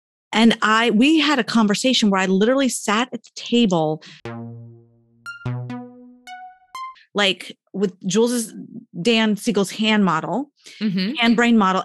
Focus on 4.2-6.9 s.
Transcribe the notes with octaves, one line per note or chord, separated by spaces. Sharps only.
A#2
F6
B2
B3
F#5
C6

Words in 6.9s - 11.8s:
like with Jules's Dan Siegel's hand model, Mhm. hand brain model.